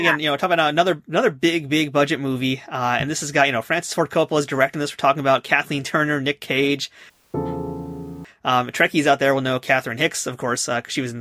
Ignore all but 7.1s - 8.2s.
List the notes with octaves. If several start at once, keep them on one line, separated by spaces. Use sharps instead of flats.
E2 C#3 F3 A4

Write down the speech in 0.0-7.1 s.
again, you know, talking about another another big big budget movie, uh, and this has got you know Francis Ford Coppola is directing this. We're talking about Kathleen Turner, Nick Cage,